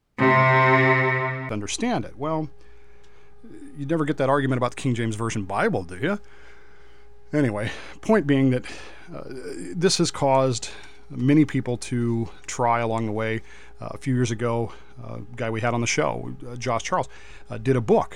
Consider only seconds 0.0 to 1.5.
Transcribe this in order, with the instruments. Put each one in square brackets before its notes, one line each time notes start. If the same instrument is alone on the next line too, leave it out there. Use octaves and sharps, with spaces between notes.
[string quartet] C3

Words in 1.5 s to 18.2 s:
understand it. Well, you never get that argument about the King James Version Bible, do you? Anyway, point being that uh, this has caused many people to try along the way. Uh, a few years ago, uh, a guy we had on the show, uh, Josh Charles, uh, did a book.